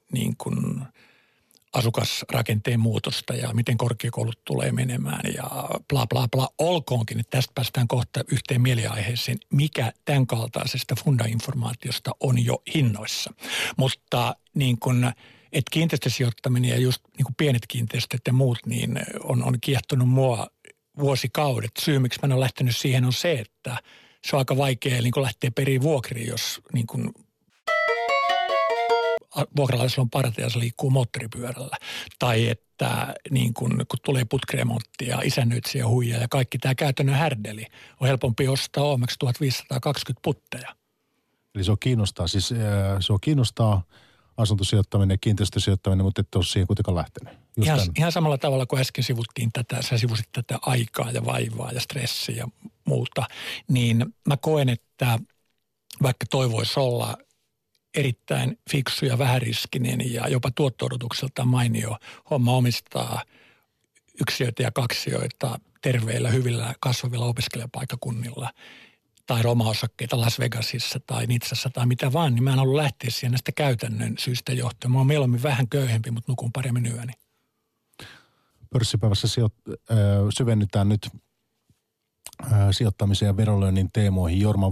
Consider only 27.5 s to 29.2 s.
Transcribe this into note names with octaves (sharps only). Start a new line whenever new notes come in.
D#5 E5
A#4
F5
C#5
F5
F#4
C#5 E5
A#4
F5
A#4
E5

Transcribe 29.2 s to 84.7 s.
vuokralaisella on parata ja se liikkuu moottoripyörällä. Tai että niin kun, kun tulee putkiremontti ja isännöitsijä huija ja kaikki tämä käytännön härdeli, on helpompi ostaa OMX 1520 putteja. Eli se on kiinnostaa, siis se on kiinnostaa asuntosijoittaminen ja kiinteistösijoittaminen, mutta et ole siihen kuitenkaan lähtenyt. ihan, ihan samalla tavalla kuin äsken sivuttiin tätä, sä sivusit tätä aikaa ja vaivaa ja stressiä ja muuta, niin mä koen, että vaikka toivoisi olla erittäin fiksu ja vähäriskinen ja jopa tuotto mainio homma omistaa yksiöitä ja kaksioita terveillä, hyvillä, kasvavilla opiskelijapaikakunnilla tai roma-osakkeita Las Vegasissa tai Nitsassa tai mitä vaan, niin mä en ollut lähteä siihen näistä käytännön syistä johtuen. Mä oon mieluummin vähän köyhempi, mutta nukun paremmin yöni. Pörssipäivässä sijo- äh, syvennytään nyt äh, sijoittamisen ja verolöinnin teemoihin Jorma